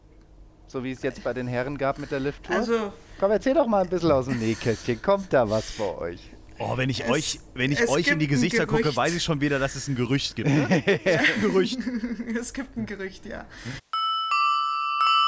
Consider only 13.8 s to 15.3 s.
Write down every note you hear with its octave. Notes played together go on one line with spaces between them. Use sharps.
E6
D6
E6
D6